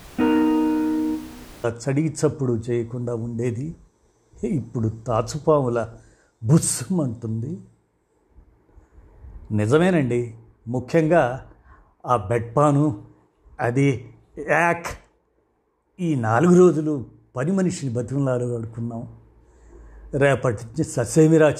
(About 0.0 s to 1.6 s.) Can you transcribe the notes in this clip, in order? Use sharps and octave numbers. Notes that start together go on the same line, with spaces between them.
B3 D#4 A#4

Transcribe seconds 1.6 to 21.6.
చడిగి చప్పుడు చేయకుండా ఉండేది. ఇప్పుడు తాచుపాముల బుస్సమంటుంది. నిజమేనండి. ముఖ్యంగా ఆ బెడ్పాను అది యాక్. ఈ నాలుగు రోజులు పని మనిషిని బతిమలాలు అడుకున్నాం రేపటి నుంచి ససేమిరా